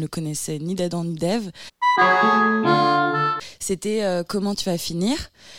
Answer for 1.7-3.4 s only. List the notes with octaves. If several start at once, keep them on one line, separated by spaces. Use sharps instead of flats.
B5
F#4 G#4 C#5
A3
D3 F4
A4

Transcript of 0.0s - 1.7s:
le connaissais ni d'Adam ni d'Eve,